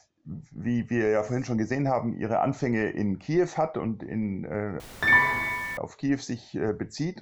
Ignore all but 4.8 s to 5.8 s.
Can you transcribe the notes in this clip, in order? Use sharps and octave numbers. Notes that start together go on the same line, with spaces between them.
B5 A6 C#7